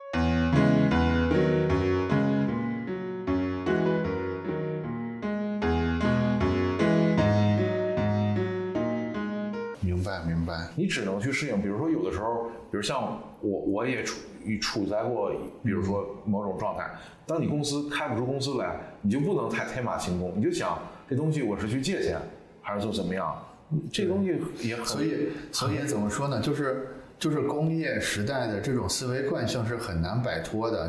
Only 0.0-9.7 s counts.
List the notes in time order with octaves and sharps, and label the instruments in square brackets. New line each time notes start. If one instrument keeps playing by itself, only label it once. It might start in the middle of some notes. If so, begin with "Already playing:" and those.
Already playing: [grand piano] C#5
E2
C#3 E3 G#3
E2 B4
D#3 F#3
F#2
C#3 G#3
A#2
F#3
F#2 C#4
E3 G#3 F#4
B4
F#2 A#4
D#3 F#3
A#2
G#3
E2 G#4
B2 G#3
F#2
E3 G#3
G#2 D#4
F#3
G#2
F#3
A#2 D#4
G#3
A#4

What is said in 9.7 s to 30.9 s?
明白，明白。你只能去适应。比如说有的时候，比如像我，我也处处在过，比如说某种状态。当你公司开不出公司来，你就不能太天马行空，你就想这东西我是去借钱。还是做怎么样？这东西也很所以所以怎么说呢？就是就是工业时代的这种思维惯性是很难摆脱的。